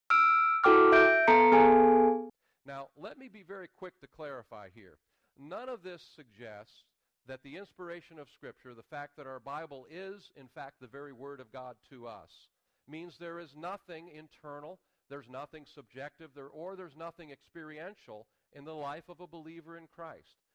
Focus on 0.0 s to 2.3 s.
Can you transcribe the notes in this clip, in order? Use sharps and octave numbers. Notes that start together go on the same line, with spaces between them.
E6 F6 D7
E4 F#4 A4 G5 D6 F6
E5 G6 D7
B3 A4 A#5 C#7
B3 G#4 A4 G#5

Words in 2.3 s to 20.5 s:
Now, let me be very quick to clarify here. None of this suggests that the inspiration of Scripture, the fact that our Bible is, in fact, the very Word of God to us, means there is nothing internal, there's nothing subjective, there, or there's nothing experiential in the life of a believer in Christ.